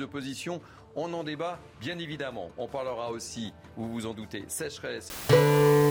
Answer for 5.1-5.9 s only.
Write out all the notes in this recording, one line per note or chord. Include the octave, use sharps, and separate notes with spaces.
D3 B4